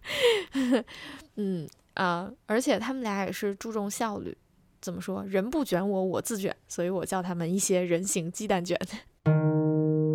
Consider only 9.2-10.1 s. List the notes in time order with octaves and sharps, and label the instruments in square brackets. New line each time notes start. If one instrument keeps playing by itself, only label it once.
[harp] D#3